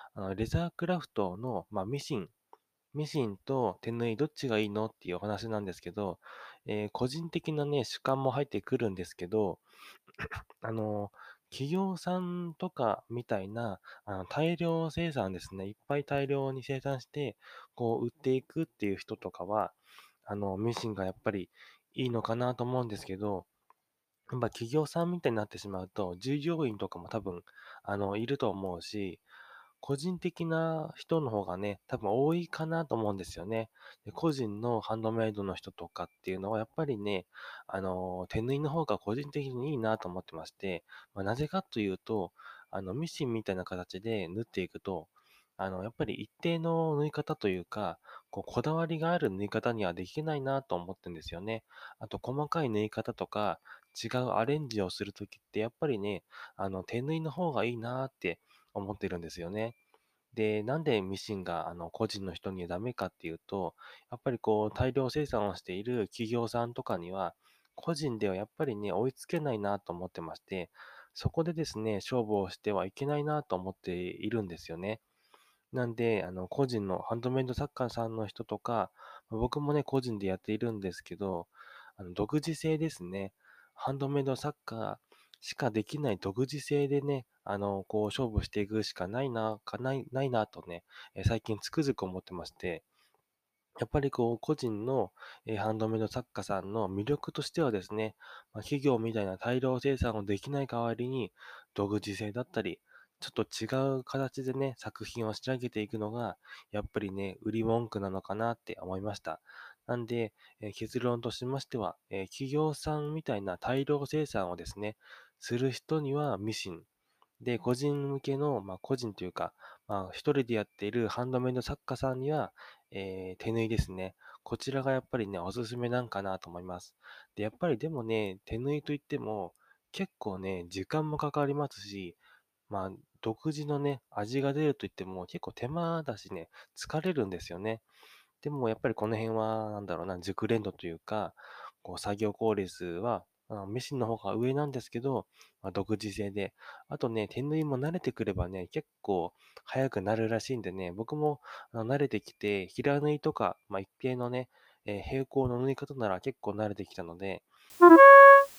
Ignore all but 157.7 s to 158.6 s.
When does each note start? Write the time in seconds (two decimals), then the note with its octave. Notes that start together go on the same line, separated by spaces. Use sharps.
157.82 F4
157.89 E4
157.97 C#5